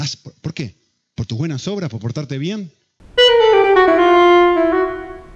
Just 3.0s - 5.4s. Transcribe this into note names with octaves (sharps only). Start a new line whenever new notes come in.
B4
A#4
A4
G4
G4
F#4
E4
F4
E4
F#4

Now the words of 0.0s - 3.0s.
¿Por qué? ¿Por tus buenas obras? ¿Por portarte bien?